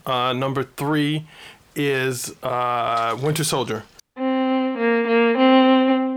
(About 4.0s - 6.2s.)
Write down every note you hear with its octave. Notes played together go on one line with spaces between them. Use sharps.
C4
A#3
A#3
C4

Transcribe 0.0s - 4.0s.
Uh, number three is uh, Winter Soldier.